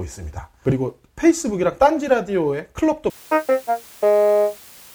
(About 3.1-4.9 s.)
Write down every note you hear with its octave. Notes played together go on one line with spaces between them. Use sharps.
D#4
C4
A#3
G#3